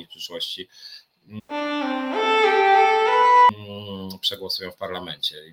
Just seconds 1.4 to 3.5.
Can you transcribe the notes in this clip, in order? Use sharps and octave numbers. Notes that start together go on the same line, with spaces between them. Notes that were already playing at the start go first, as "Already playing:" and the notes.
D4
C4
A4
G4
A4
B4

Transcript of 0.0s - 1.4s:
w przyszłości